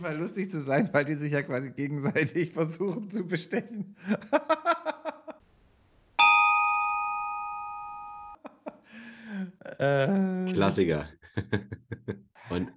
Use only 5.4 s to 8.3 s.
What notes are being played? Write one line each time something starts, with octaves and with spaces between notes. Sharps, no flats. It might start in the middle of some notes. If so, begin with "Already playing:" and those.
G#5 A#5 D#6 D#7